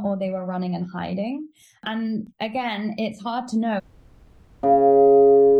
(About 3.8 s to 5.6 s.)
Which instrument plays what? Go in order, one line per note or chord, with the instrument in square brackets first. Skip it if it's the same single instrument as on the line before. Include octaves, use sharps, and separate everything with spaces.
[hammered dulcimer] C#3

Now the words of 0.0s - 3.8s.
or they were running and hiding. And again, it's hard to know.